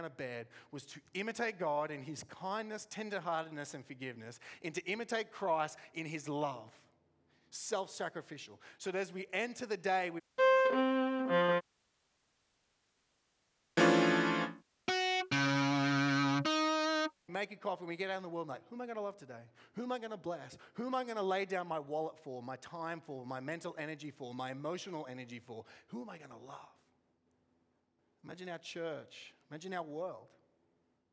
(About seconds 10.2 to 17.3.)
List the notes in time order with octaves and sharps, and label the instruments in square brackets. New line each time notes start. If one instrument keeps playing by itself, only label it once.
[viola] C5
C4
F3
[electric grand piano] E3 F3 A3 C#4 D4 F4
[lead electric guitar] F#4
C#3
D#4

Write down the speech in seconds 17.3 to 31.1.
make a coffee, we get out in the world, like, who am I going to love today? Who am I going to bless? Who am I going to lay down my wallet for, my time for, my mental energy for, my emotional energy for? Who am I going to love? Imagine our church, imagine our world